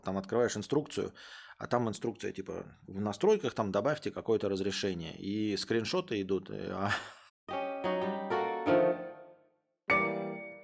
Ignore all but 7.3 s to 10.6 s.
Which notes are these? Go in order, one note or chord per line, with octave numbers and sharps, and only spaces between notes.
C#4 G4 D#5
F#3 D#4 F#4
G3 G4
A#3 F#4 A4 A#4
D3 D#3 F3 A3
E3 G3 A#3 A#4 D5 C#7